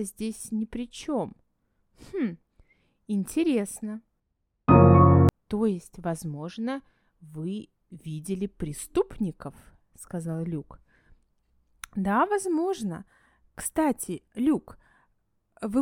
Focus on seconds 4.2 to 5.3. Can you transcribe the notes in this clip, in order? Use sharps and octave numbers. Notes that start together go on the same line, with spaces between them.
F#1 F#2 F3 A#3 C#4 D#6
C#6